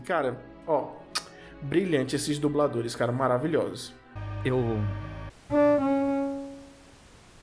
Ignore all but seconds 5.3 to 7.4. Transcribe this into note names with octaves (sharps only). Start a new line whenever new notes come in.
D4
C#4